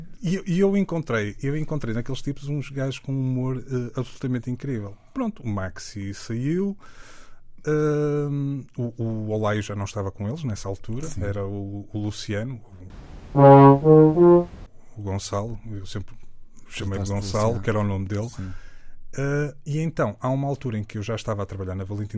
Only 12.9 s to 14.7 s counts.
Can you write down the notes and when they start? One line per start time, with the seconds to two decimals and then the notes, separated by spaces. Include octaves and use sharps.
13.36 C#3
13.83 D#3
14.14 F3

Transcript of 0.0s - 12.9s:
e, eu encontrei, eu encontrei naqueles tipos uns gajos com um humor uh, absolutamente incrível. Pronto, o Maxi saiu. Uh, o, o Olaio já não estava com eles nessa altura, Sim. era o, o Luciano,